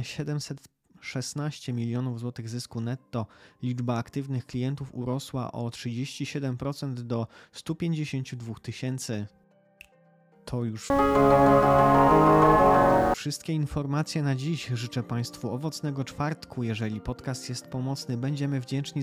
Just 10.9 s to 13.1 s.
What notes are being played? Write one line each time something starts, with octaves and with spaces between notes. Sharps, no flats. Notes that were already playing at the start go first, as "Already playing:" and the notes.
Already playing: C#4
G#4
C#3 G#3
C#4
G#3
C#3 F#4
G#3
A#4
D#3 G#3
F#4
G#3
C#3 F#3
A#2
D#4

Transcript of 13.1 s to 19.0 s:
wszystkie informacje na dziś. Życzę Państwu owocnego czwartku. Jeżeli podcast jest pomocny, będziemy wdzięczni